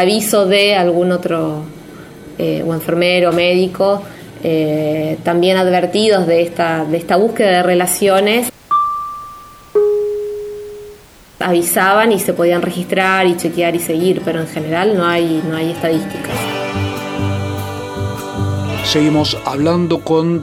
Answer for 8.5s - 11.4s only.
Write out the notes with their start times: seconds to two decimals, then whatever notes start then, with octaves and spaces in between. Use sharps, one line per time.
8.71 D6
9.75 G#4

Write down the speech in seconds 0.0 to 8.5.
aviso de algún otro eh, o enfermero, médico, también advertidos de esta, de esta búsqueda de relaciones,